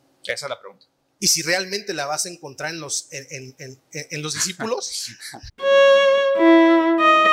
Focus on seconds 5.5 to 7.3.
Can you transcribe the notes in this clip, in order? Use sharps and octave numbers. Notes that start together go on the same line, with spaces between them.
C#5
E4
D#5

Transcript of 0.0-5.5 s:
Esa es la pregunta y si realmente la vas a encontrar en los, en, en, en, los discípulos.